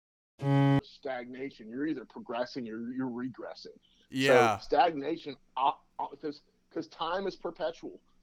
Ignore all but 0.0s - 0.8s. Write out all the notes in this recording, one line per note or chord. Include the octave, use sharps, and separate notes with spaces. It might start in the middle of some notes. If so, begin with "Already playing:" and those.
C#3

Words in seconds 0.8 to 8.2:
stagnation. You're either progressing or you're regressing. yeah. So stagnation, because because time is perpetual.